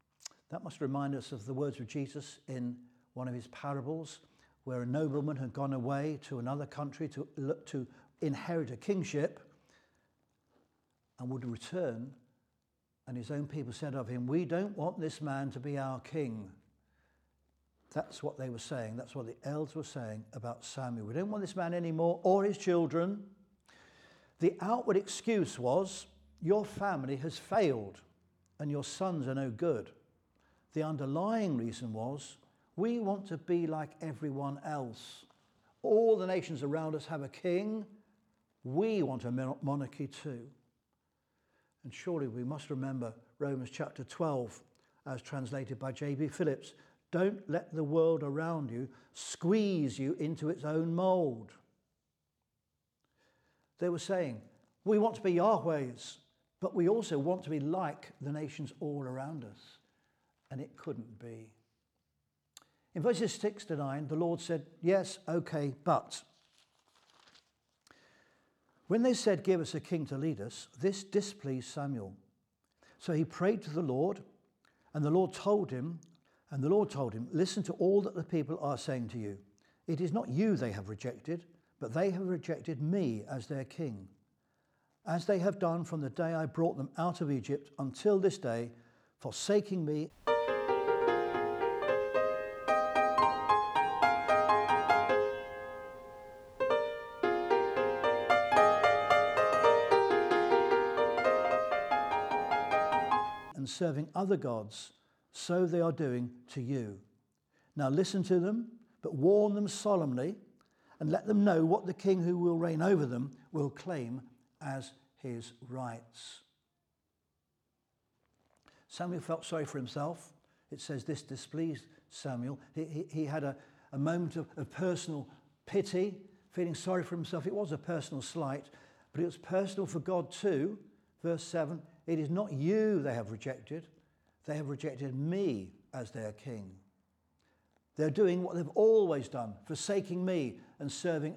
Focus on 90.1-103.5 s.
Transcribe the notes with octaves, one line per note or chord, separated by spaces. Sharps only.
A#4 D5
G#4 C5
G4 A#4
G4 A#4
A#4
F4 G#4
F4 G#4
G4 A#4
D5
G#4 C5
C5 D#5
D#5 G5
D#5 G5
C6
G5 A#5
G#5 C6
G5 A#5
F5 G#5
D#5 G5
G#5 C6
G5 A#5
F5 G#5
G#4 C5
C5
A#4 D5
F4 G#4
G4 A#4
G#4 C5
A#4 D5
D5 F5
G#5
D#5 G5
D5 F5
D5 F5
C5 D#5
D#5
A#4 D5
G4 A#4
F4 G#4
F4 G#4
G4 A#4
G4 A#4
A#4 D5
F5
C5 D#5
F5
C5 D#5
D5 F5
F5 G#5
G5 A#5
G5 A#5
F5 G#5
D#5 G5
G5 A#5
G#5 C6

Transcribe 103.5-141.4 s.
and serving other gods, so they are doing to you. Now listen to them, but warn them solemnly, and let them know what the king who will reign over them will claim as his rights. Samuel felt sorry for himself. It says this displeased Samuel. He, he, he had a, a moment of, of personal pity, feeling sorry for himself. It was a personal slight, but it was personal for God too. Verse 7 It is not you they have rejected, they have rejected me as their king. They're doing what they've always done, forsaking me and serving